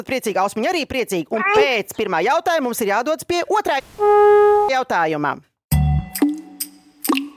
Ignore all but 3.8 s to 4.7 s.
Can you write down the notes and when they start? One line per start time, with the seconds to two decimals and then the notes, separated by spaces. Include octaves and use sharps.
4.01 G#4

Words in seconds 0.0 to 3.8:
priecīgi. Ausmiņa arī priecīga. Un pēc pirmā jautājuma mums ir jādodas pie otrā